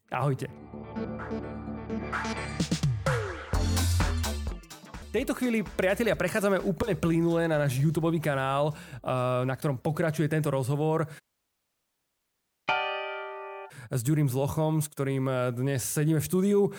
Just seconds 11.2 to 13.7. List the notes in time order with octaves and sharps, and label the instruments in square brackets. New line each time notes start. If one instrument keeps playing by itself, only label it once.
[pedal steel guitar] G4 D5 D#5 [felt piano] F#5 A5 F6